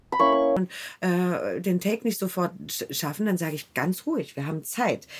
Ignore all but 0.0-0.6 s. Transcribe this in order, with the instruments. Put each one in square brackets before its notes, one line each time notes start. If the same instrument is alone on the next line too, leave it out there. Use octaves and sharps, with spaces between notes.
[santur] B5
A#3 C#4 E4 C#6
C#6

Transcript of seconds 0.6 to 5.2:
und äh, den Take nicht sofort schaffen, dann sage ich ganz ruhig, wir haben Zeit.